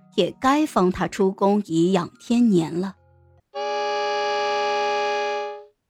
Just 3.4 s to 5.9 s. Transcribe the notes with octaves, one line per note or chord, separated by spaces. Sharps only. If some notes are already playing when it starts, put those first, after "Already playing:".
G#4 D5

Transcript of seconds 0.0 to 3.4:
也该放他出宫颐养天年了，